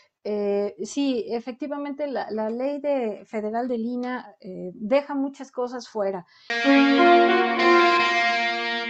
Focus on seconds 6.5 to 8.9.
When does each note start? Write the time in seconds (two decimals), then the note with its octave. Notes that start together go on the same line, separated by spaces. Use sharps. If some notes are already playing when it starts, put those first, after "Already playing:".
Already playing: A#3
6.67 C#4
6.97 F4
7.28 F#4
7.59 C4 F4
7.79 A#3
8.00 A#3